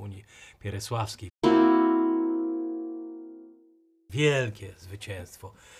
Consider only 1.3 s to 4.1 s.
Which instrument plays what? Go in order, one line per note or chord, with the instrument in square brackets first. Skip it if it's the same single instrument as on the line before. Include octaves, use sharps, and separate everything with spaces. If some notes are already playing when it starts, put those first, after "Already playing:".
[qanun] A#3 C4 E4 F#4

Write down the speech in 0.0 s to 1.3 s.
Unii Pieresławskiej,